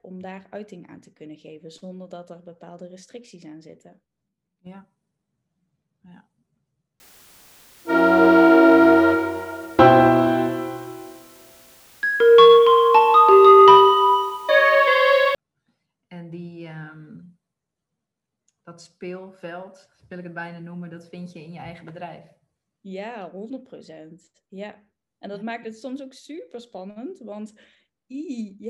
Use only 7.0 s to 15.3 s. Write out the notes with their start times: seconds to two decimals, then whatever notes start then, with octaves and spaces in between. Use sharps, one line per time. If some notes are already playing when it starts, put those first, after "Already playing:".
7.88 F#2 E4 A#4
9.79 B2 E4 C5 G5 E6
12.03 G#6
12.20 A#4
12.38 C#6
12.67 C6
12.95 A5
13.14 D#6
13.29 G4
13.45 D#6
13.68 B5
14.49 C#5 D#5
14.87 C5